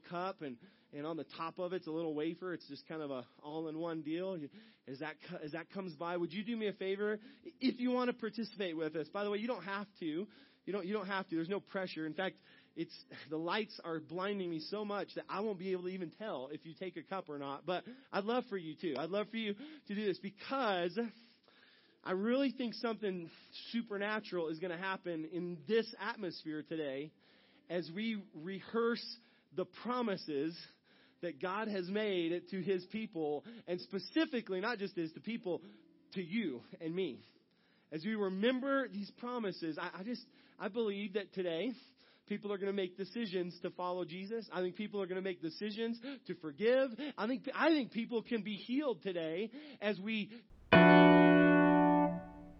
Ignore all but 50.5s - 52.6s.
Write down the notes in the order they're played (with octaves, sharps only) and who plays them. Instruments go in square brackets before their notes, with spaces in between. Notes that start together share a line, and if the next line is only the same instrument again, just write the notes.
[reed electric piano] F3 E5 [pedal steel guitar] D4 F#4 B4